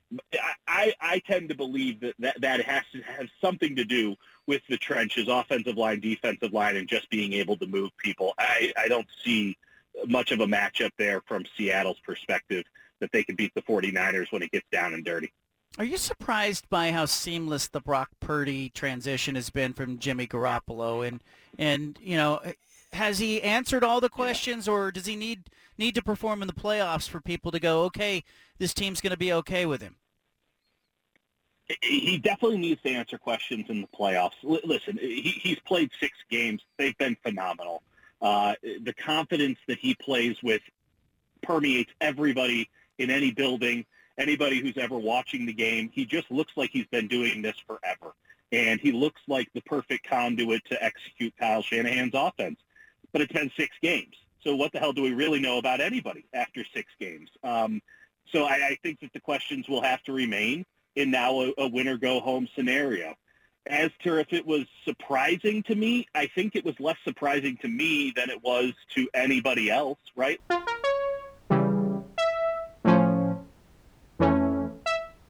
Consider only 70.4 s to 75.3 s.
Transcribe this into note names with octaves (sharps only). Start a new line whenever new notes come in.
F4
A#4
C#5
C#3 E3 G3
E5
A2 F3 C#4
F2 E3 A3 C#4
E5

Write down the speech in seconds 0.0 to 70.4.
I, I, I tend to believe that, that that has to have something to do with the trenches, offensive line, defensive line, and just being able to move people. I, I don't see much of a matchup there from Seattle's perspective that they can beat the 49ers when it gets down and dirty. Are you surprised by how seamless the Brock Purdy transition has been from Jimmy Garoppolo? And and you know, has he answered all the questions, or does he need need to perform in the playoffs for people to go, okay, this team's going to be okay with him? he definitely needs to answer questions in the playoffs. L- listen, he, he's played six games. They've been phenomenal. Uh, the confidence that he plays with permeates everybody in any building, anybody who's ever watching the game. He just looks like he's been doing this forever. And he looks like the perfect conduit to execute Kyle Shanahan's offense. But it's been six games. So what the hell do we really know about anybody after six games? Um, so I, I think that the questions will have to remain in now a, a winner go home scenario. As to if it was surprising to me, I think it was less surprising to me than it was to anybody else, right?